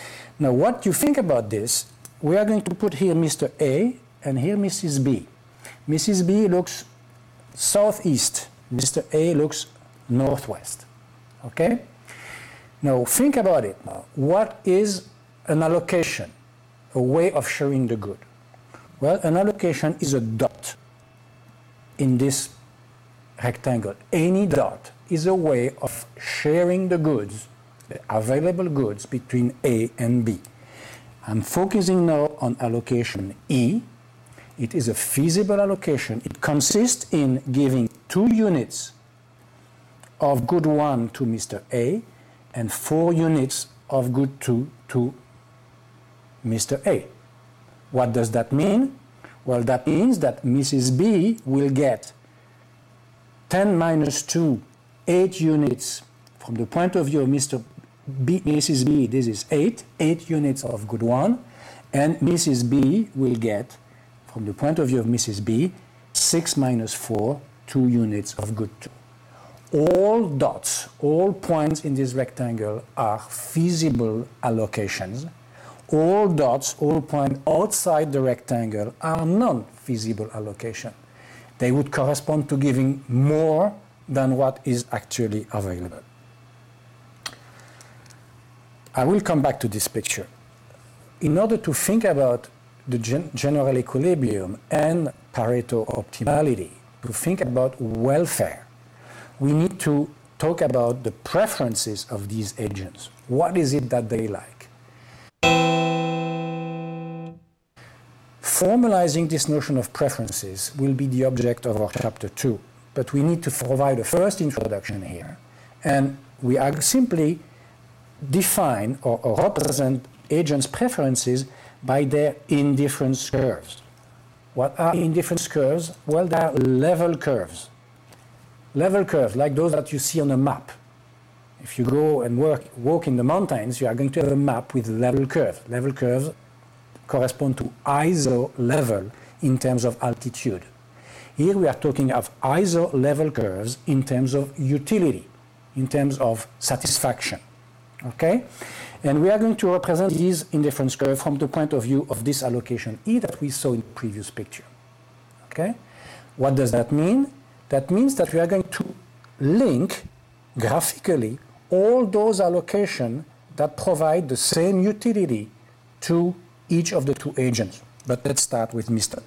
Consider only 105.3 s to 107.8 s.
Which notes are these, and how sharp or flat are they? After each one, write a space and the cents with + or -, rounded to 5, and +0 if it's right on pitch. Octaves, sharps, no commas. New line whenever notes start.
E3 +0 C4 -20 E5 -5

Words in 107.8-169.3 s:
Formalizing this notion of preferences will be the object of our chapter 2, but we need to provide a first introduction here. And we are simply define or, or represent agents' preferences by their indifference curves. What are indifference curves? Well, they are level curves. Level curves, like those that you see on a map. If you go and work, walk in the mountains, you are going to have a map with level curves. Level curves correspond to iso level in terms of altitude. Here we are talking of iso level curves in terms of utility, in terms of satisfaction. Okay? And we are going to represent these indifference curve from the point of view of this allocation E that we saw in the previous picture. Okay? What does that mean? That means that we are going to link graphically all those allocations that provide the same utility to each of the two agents. But let's start with Mr.